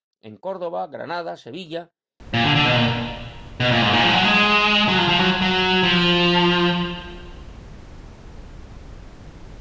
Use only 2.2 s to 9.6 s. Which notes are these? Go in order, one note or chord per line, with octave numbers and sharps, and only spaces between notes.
A#2
D3
D3
B2
A#2
B2
A#2
G#2
A#2
F3
G#3
F#3
G#3
F#3
F3
F3
F#3
F#3
F3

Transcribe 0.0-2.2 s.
en Córdoba, Granada, Sevilla